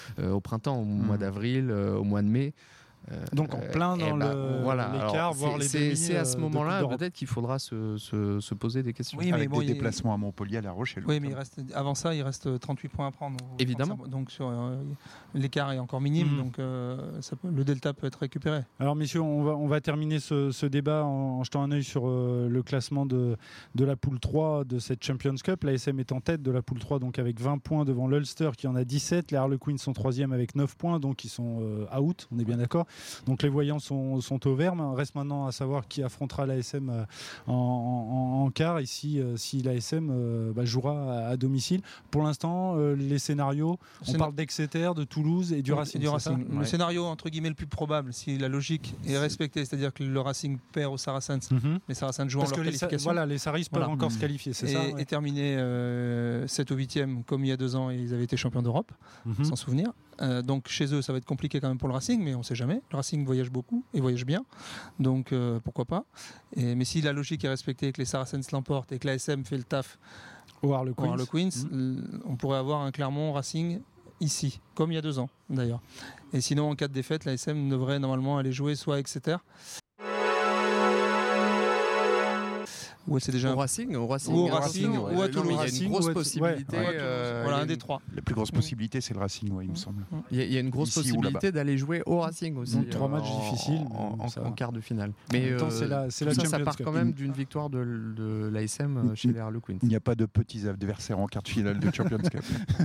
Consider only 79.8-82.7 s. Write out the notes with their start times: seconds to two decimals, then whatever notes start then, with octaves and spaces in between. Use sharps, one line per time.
79.98 G#3 F#4 A4 B4 C#5 E6